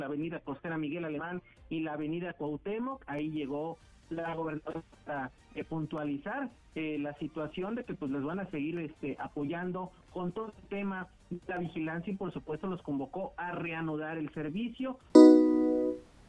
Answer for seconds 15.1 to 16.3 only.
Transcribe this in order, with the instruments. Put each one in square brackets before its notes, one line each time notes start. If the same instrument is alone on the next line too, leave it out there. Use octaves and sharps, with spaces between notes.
[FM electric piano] B3 D#4 F#4 B4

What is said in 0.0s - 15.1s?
la avenida Costera Miguel Alemán y la avenida Cuauhtémoc. Ahí llegó la gobernadora para eh, puntualizar eh, la situación de que pues les van a seguir este, apoyando con todo el tema la vigilancia y por supuesto los convocó a reanudar el servicio.